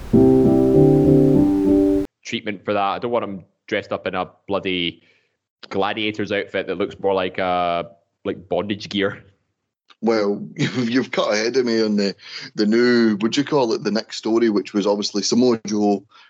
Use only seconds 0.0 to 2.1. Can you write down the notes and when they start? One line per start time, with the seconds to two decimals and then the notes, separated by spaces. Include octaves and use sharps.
0.13 C3 G3 E4 G4
0.43 C3 G3 E4 G4
0.74 D3 C4 E4 G4
1.04 D3 C4 E4 G4
1.34 G3 D4 G4
1.64 G3 D4 G4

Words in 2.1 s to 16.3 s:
treatment for that. I don't want him dressed up in a bloody gladiator's outfit that looks more like uh like bondage gear. Well, you've cut ahead of me on the the new. Would you call it the next story, which was obviously Samoa Joe,